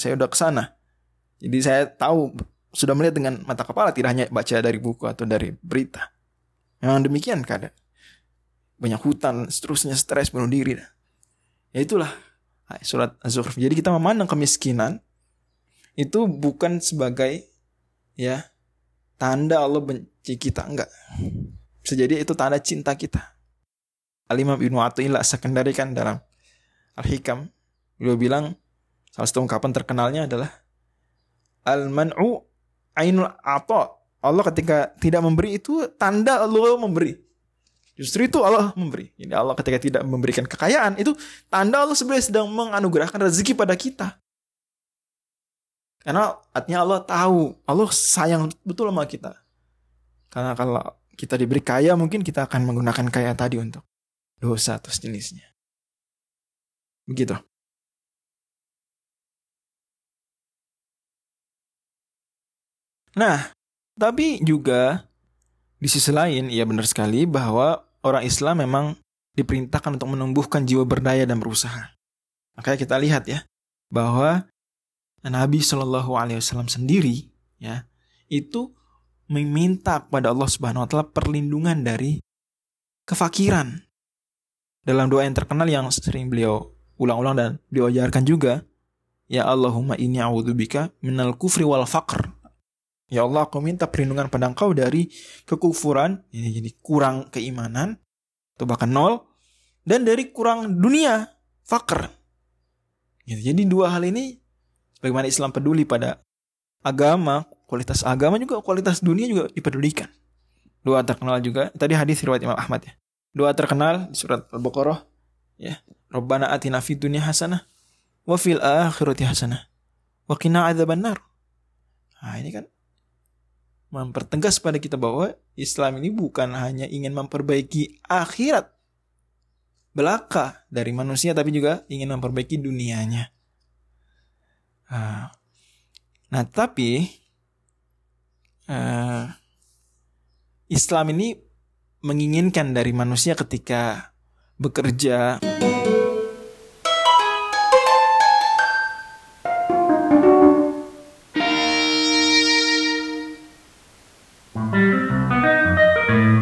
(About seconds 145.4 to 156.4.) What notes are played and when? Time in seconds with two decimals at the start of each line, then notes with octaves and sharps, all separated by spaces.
145.42 D#4
145.61 B3
145.85 A3
146.85 E5
147.05 B5
147.19 G#4
147.53 G#5
147.72 C5
147.86 A5
148.20 G#5
148.41 A5
148.58 G6
149.45 F5
149.70 F4
149.89 D#4
150.11 D4
150.23 F#4
150.42 D4
151.36 D#4 A#4 F5
154.55 A2
154.73 G3
154.93 C4
155.10 C2
155.31 B3
155.44 D#4
155.65 F2
155.77 D#5
155.96 A#4
156.09 A2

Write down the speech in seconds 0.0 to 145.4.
saya udah ke sana. Jadi saya tahu sudah melihat dengan mata kepala tidak hanya baca dari buku atau dari berita. Memang demikian keadaan. Banyak hutan, seterusnya stres bunuh diri. Ya itulah surat Az-Zukhruf. Jadi kita memandang kemiskinan itu bukan sebagai ya tanda Allah benci kita enggak. Bisa jadi itu tanda cinta kita. Al-Imam Ibnu Athaillah sekendarikan dalam Al-Hikam beliau bilang salah satu ungkapan terkenalnya adalah al-man'u ainul ata. Allah ketika tidak memberi itu tanda Allah memberi. Justru itu Allah memberi. Jadi Allah ketika tidak memberikan kekayaan itu tanda Allah sebenarnya sedang menganugerahkan rezeki pada kita. Karena artinya Allah tahu, Allah sayang betul sama kita. Karena kalau kita diberi kaya mungkin kita akan menggunakan kaya tadi untuk dosa atau sejenisnya. Begitu. Nah, tapi juga di sisi lain, ya benar sekali bahwa orang Islam memang diperintahkan untuk menumbuhkan jiwa berdaya dan berusaha. Makanya kita lihat ya bahwa Nabi Shallallahu Alaihi Wasallam sendiri ya itu meminta kepada Allah Subhanahu wa taala perlindungan dari kefakiran. Dalam doa yang terkenal yang sering beliau ulang-ulang dan beliau ajarkan juga, ya Allahumma inni a'udzubika minal kufri wal faqr. Ya Allah, aku minta perlindungan pada engkau dari kekufuran, ini jadi kurang keimanan, atau bahkan nol, dan dari kurang dunia, fakir. Gitu. Jadi dua hal ini, bagaimana Islam peduli pada agama, kualitas agama juga, kualitas dunia juga dipedulikan. Doa terkenal juga, tadi hadis riwayat Imam Ahmad ya. Doa terkenal di surat Al-Baqarah, ya. Rabbana atina fid dunya hasanah, wa fil akhirati hasanah, wa qina adzabannar. Nah, ini kan mempertegas pada kita bahwa Islam ini bukan hanya ingin memperbaiki akhirat belaka dari manusia tapi juga ingin memperbaiki dunianya. Nah, tapi uh, Islam ini menginginkan dari manusia ketika bekerja